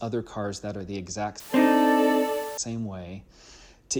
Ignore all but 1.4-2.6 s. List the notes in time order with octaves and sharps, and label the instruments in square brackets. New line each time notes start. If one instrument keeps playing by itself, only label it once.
[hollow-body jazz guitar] C4 D4 D#4 [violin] A4 D5